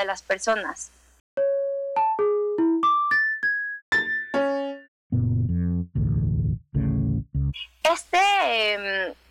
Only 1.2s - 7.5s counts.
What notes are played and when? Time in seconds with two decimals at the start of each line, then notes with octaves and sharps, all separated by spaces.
1.37 C#5
1.96 A5
2.19 G#4
2.58 E4
2.83 D6
3.11 A6
3.43 G#6
3.92 A6
4.34 C#4
5.12 F#1 A#2 B3
5.49 F2
5.95 E1 A1 D2
6.74 A1 D2 A2 C#3
7.35 C#2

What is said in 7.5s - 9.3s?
Este em,